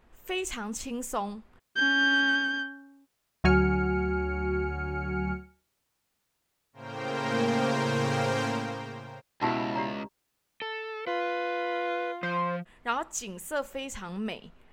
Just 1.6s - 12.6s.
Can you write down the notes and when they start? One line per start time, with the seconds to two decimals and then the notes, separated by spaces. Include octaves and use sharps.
1.76 C#4 G6
3.44 D2 F#3 F#4 G#5 F6 C#7
6.73 A2 C#3 A#3 A#4 C5 G5
9.42 C#2 B2 E4 G4 E5 A5 B5
9.76 G4 D5 A#5
10.62 A4
11.07 F4 B4
12.23 F3 C5